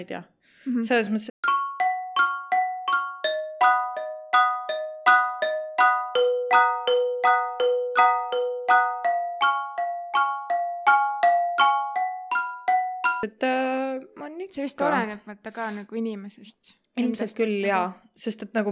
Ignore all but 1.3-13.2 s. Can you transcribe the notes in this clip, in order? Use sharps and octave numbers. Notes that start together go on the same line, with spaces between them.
C#6 F6
F#5
C#6 F6
F#5
C#6 F6
D#5
F#5 B5 D#6 F#6
D#5
F#5 B5 D#6 F#6
D#5
F#5 B5 D#6 F#6
D#5
F#5 B5 D#6 F#6
B4
F#5 A#5 D#6 F#6
B4
F#5 A#5 D#6 F#6
B4
F#5 A#5 D#6 F#6
B4
F#5 A#5 D#6 F#6
F5
G#5 C#6 F6
F5
G#5 C#6 F6
F5
G#5 C#6 F6
F5
G#5 C#6 F6
F#5
B5 F6
F#5
B5 F6